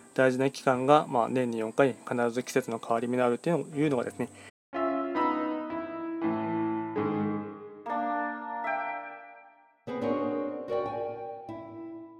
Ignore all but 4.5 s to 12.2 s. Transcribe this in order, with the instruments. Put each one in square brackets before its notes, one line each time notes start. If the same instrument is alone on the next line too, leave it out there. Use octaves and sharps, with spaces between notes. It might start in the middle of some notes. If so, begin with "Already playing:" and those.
[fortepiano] C#4 F4 E5
B3 D#4 B5 E6
E4
A2 E3
G#2 D#3 G#3
[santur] A#3 D4
E5 G5
[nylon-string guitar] B3 C4 G#4 B4
C4 D4 F#4 G#4 A#4 C#5
F#4 A#4 D5 G5
G5 G#5
E4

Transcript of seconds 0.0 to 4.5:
大事な期間が、ま、年に4回必ず季節の変わり目になるっていうのがですね